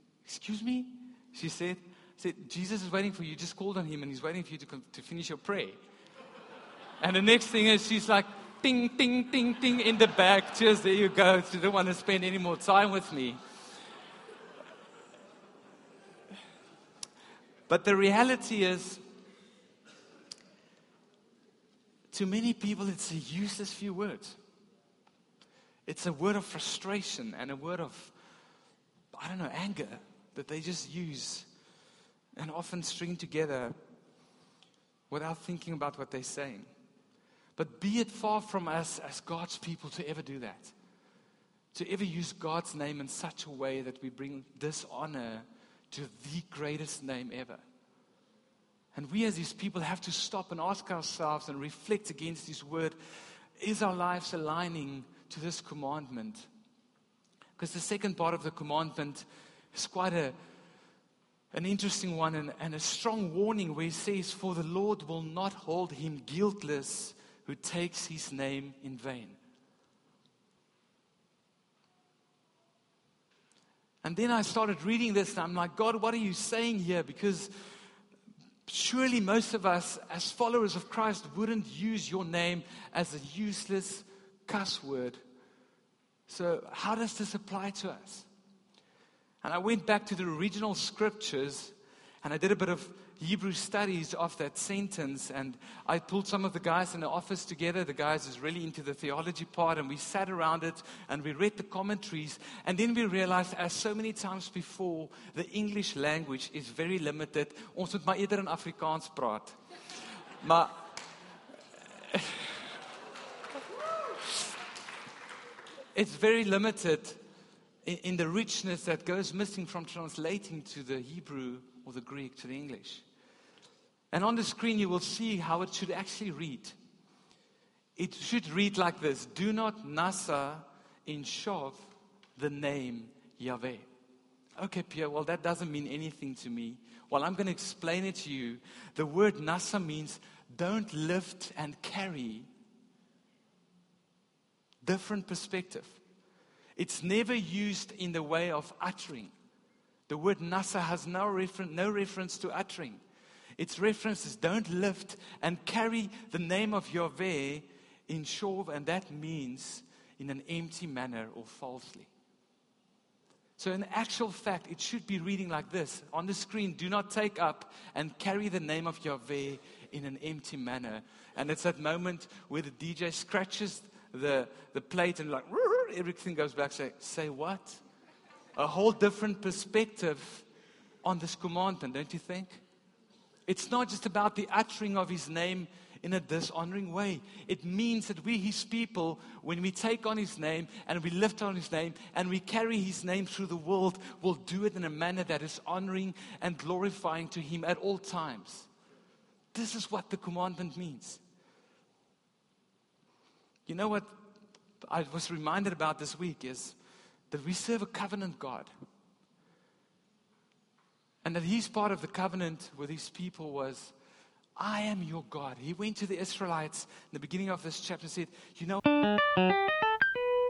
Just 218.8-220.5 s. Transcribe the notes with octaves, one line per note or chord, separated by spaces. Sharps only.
D4
G#3
D5
F#3
G4
D#5
A4
G6
B4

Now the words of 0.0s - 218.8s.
Excuse me? She said, said, Jesus is waiting for you. Just called on him and he's waiting for you to, to finish your prayer. And the next thing is she's like, ding, ding, ding, ding in the back. Cheers, there you go. She don't want to spend any more time with me. But the reality is, to many people, it's a useless few words. It's a word of frustration and a word of, I don't know, anger that they just use and often string together without thinking about what they're saying. But be it far from us as God's people to ever do that. To ever use God's name in such a way that we bring dishonor to the greatest name ever. And we as these people have to stop and ask ourselves and reflect against this word is our lives aligning to this commandment? Because the second part of the commandment is quite a, an interesting one and, and a strong warning where He says, For the Lord will not hold him guiltless who takes His name in vain. And then I started reading this, and I'm like, God, what are you saying here? Because surely most of us, as followers of Christ, wouldn't use your name as a useless cuss word. So, how does this apply to us? And I went back to the original scriptures and I did a bit of Hebrew studies of that sentence. And I pulled some of the guys in the office together. The guys is really into the theology part. And we sat around it and we read the commentaries. And then we realized, as so many times before, the English language is very limited. Ons moet maar eerder in Afrikaans praat. Maar it's very limited in, in the richness that goes missing from translating to the Hebrew or the Greek to the English. And on the screen, you will see how it should actually read. It should read like this Do not nasa in Shov the name Yahweh. Okay, Pierre, well, that doesn't mean anything to me. Well, I'm going to explain it to you. The word nasa means don't lift and carry. Different perspective. It's never used in the way of uttering. The word nasa has no, refer- no reference to uttering. Its references don't lift and carry the name of Yahweh in shov, and that means in an empty manner or falsely. So, in actual fact, it should be reading like this on the screen do not take up and carry the name of Yahweh in an empty manner. And it's that moment where the DJ scratches the, the plate and, like, everything goes back. Say, say what? A whole different perspective on this commandment, don't you think? It's not just about the uttering of his name in a dishonoring way. It means that we, his people, when we take on his name and we lift on his name and we carry his name through the world, will do it in a manner that is honoring and glorifying to him at all times. This is what the commandment means. You know what I was reminded about this week is that we serve a covenant God. And that his part of the covenant with his people was, I am your God. He went to the Israelites in the beginning of this chapter and said, You know